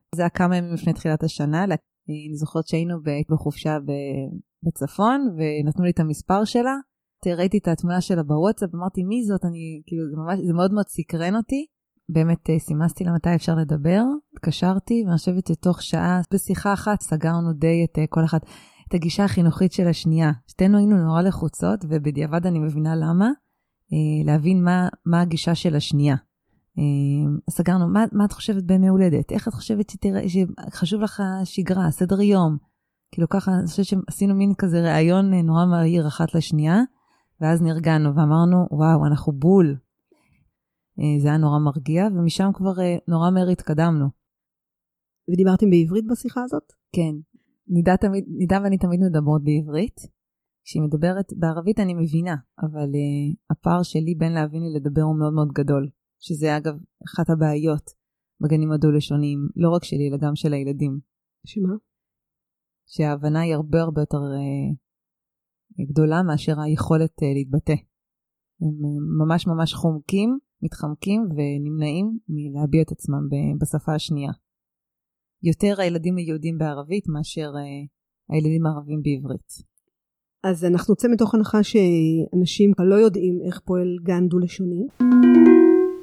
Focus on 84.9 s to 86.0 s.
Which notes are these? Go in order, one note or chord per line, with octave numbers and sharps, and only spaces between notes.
B3
B3
F4
E4
F#4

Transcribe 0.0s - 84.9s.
זה היה כמה ימים לפני תחילת השנה, אה, אני זוכרת שהיינו בחופשה בצפון, ונתנו לי את המספר שלה. ראיתי את התמונה שלה בוואטסאפ, אמרתי מי זאת, אני כאילו זה ממש, זה מאוד מאוד סקרן אותי. באמת אה, סימסתי לה מתי אפשר לדבר, התקשרתי, ואני חושבת שתוך שעה בשיחה אחת סגרנו די את אה, כל אחת, את הגישה החינוכית של השנייה. שתינו היינו נורא לחוצות, ובדיעבד אני מבינה למה, אה, להבין מה, מה הגישה של השנייה. אה, אז סגרנו, מה, מה את חושבת בימי הולדת? איך את חושבת שתראה, שחשוב לך שגרה, סדר יום? כאילו ככה, אני חושבת שעשינו מין כזה ראיון אה, נורא מהיר אחת לשנייה, ואז נרגענו ואמרנו, וואו, אנחנו בול. אה, זה היה נורא מרגיע, ומשם כבר אה, נורא מהר התקדמנו. ודיברתם בעברית בשיחה הזאת? כן. נידה, תמיד, נידה ואני תמיד מדברות בעברית. כשהיא מדברת בערבית אני מבינה, אבל uh, הפער שלי בין להבין ולדבר הוא מאוד מאוד גדול. שזה אגב אחת הבעיות בגנים הדו-לשוניים, לא רק שלי, אלא גם של הילדים. שמה? שההבנה היא הרבה הרבה יותר uh, גדולה מאשר היכולת uh, להתבטא. הם uh, ממש ממש חומקים, מתחמקים ונמנעים מלהביע את עצמם ב- בשפה השנייה. יותר הילדים היהודים בערבית מאשר uh, הילדים הערבים בעברית. אז אנחנו נצא מתוך הנחה שאנשים לא יודעים איך פועל גן דו-לשוני.